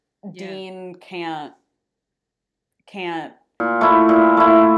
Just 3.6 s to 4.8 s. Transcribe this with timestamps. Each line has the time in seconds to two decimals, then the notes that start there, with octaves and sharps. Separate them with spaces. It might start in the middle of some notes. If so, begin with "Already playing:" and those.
Already playing: A#2
3.81 A3 E4
4.09 A#2
4.37 A3 E4